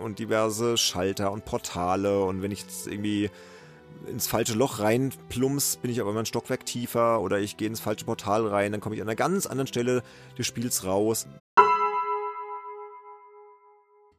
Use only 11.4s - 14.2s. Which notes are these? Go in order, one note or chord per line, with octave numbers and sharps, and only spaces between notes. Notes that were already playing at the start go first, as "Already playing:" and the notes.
G#4 B5 E6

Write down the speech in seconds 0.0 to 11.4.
und diverse Schalter und Portale und wenn ich jetzt irgendwie ins falsche Loch reinplumps, bin ich aber immer ein Stockwerk tiefer oder ich gehe ins falsche Portal rein, dann komme ich an einer ganz anderen Stelle des Spiels raus.